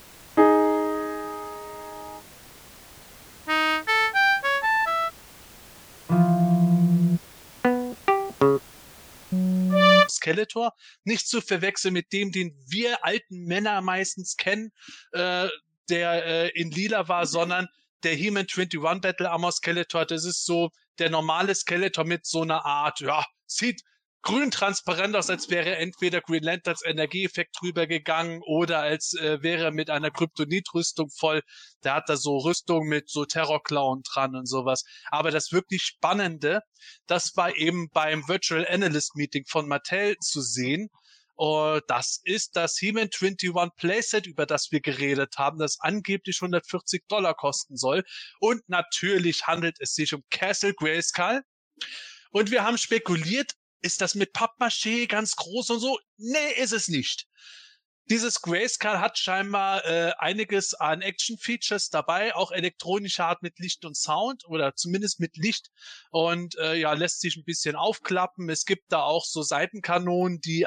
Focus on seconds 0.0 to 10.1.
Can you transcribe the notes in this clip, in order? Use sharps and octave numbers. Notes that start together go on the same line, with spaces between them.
D#4 G#4
D#4
A4
G5
C#5
A5
E5
E3 F3
B3
G4
C#3
F#3
D5